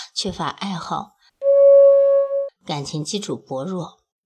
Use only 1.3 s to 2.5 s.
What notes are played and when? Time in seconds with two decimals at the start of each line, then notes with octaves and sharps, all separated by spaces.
1.43 C#5